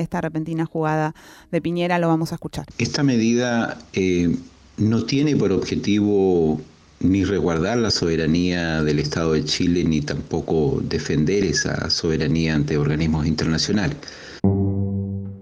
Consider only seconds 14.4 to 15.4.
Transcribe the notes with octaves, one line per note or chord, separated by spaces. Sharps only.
G2